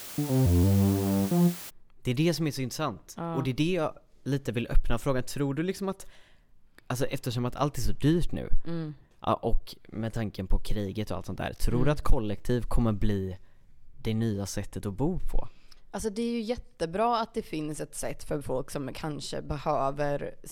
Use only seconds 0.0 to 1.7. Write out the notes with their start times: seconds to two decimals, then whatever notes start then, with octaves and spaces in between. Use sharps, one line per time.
0.18 D3
0.29 C3
0.46 F2
0.63 G2
1.31 F3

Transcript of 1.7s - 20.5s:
Det är det som är så intressant. Ja. Och det är det jag lite vill öppna frågan. Tror du liksom att, alltså eftersom att allt är så dyrt nu, Mm. och med tanken på kriget och allt sånt där, tror Mm. du att kollektiv kommer bli det nya sättet att bo på? Alltså det är ju jättebra att det finns ett sätt för folk som kanske behöver